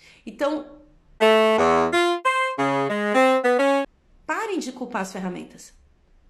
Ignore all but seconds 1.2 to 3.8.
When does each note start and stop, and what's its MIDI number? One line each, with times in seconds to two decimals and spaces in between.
1.21 1.54 57
1.59 1.85 40
1.93 2.14 65
2.24 2.50 72
2.58 2.85 49
2.89 3.11 56
3.15 3.36 60
3.43 3.57 59
3.59 3.82 61